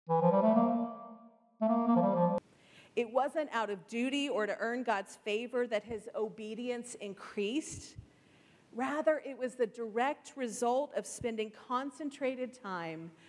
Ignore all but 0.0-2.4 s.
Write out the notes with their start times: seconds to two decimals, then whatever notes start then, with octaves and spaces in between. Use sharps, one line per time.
0.09 E3
0.21 F3
0.32 G3
0.42 A3
0.55 A#3
1.61 A3
1.69 A#3
1.88 A#3
1.96 F3
2.02 G3
2.15 F3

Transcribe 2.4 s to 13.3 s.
It wasn't out of duty or to earn God's favor that his obedience increased. Rather, it was the direct result of spending concentrated time